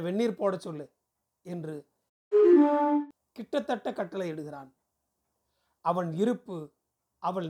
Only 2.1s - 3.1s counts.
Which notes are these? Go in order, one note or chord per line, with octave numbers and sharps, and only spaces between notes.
G#4
F4
D4